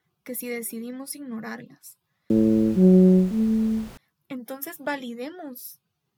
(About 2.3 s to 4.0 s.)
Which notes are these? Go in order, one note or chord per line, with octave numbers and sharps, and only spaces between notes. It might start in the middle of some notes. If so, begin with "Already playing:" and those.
Already playing: A2
F#3
A3